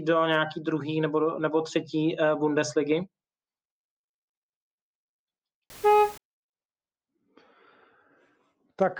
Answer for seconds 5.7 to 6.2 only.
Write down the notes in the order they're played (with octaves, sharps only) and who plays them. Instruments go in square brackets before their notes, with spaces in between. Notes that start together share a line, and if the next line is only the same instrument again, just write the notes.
[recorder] G#4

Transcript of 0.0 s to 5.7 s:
do nějaký druhý nebo, nebo třetí uh, Bundesligy?